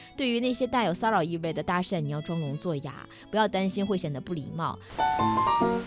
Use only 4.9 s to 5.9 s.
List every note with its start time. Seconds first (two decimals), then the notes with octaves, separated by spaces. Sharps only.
4.99 F#5 A5
5.19 A2 A5 C6
5.37 C6
5.47 A#5 D6
5.60 F#3 A#3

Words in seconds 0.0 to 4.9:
对于那些带有骚扰意味的搭讪，你要装聋作哑，不要担心会显得不礼貌。